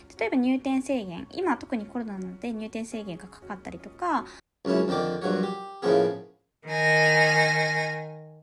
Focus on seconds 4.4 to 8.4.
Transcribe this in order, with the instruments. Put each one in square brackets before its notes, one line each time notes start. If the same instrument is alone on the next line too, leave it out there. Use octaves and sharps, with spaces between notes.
[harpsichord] C#2 F#2 C#4 E4
F2 D3 D#3 G5 D6
A#1 G2 F#3 F#4 C#5
G4
A2 C#3 F3 A#3 B3 G#4
[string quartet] D#3 G#5 A#6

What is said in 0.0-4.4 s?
例えば入店制限今特にコロナなので入店制限がかかったりとか